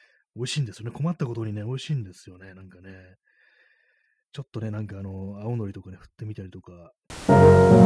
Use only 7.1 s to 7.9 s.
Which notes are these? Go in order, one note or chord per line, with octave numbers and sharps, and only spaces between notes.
F#2 C#3 F#3 A#4
A#2 F#3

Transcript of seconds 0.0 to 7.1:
美味しいんですよね。困ったことにね、美味しいんですよね。なんかね。ちょっとね、なんかあの、青のりとかね、振ってみたりとか、